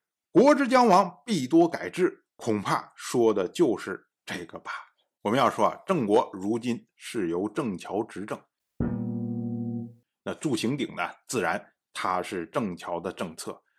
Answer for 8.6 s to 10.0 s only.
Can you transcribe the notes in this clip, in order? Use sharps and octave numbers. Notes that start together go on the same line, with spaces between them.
A#2 G3 A#3 B3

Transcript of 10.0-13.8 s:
那铸刑鼎呢，自然他是郑桥的政策。